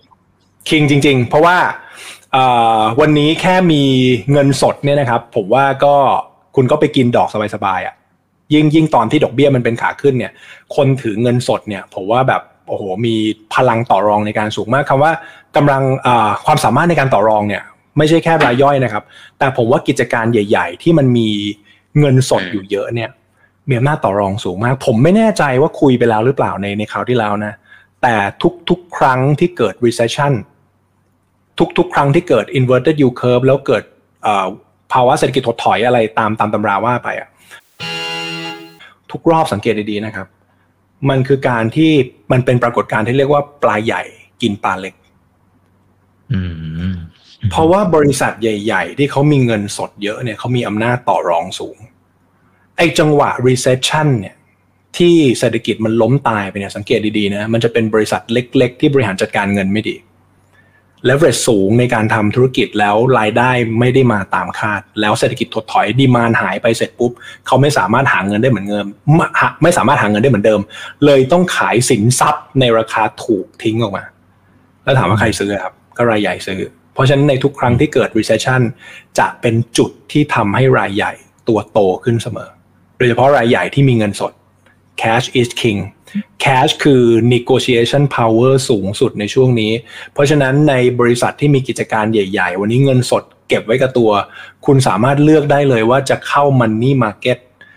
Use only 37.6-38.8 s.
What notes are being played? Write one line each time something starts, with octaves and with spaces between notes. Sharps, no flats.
E3 G#4 B4 F6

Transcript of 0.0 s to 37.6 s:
คิงจริง ๆ เพราะว่าวันนี้แค่มีเงินสดเนี่ยนะครับ ผมว่าก็คุณก็ไปกินดอกสบายๆอะ่ะยิ่งยิ่งตอนที่ดอกเบี้ยมันเป็นขาขึ้นเนี่ยคนถือเงินสดเนี่ย ผมว่าแบบโอ้โหมีพลังต่อรองในการสูงมากคำว่ากำลังความสามารถในการต่อรองเนี่ยไม่ใช่แค่รายย่อยนะครับแต่ผมว่ากิจการใหญ่ ๆ ที่มันมีเงินสดอยู่เยอะเนี่ยมีอำนาจต่อรองสูงมาก ผมไม่แน่ใจว่าคุยไปแล้วหรือเปล่าในในคราวที่แล้วนะแต่ ทุกๆ ครั้งที่เกิด recession ทุกๆ ครั้งที่เกิด inverted yield curve แล้วเกิด ภาวะเศรษฐกิจถดถอยอะไรตามตามตำราว่าไปอะ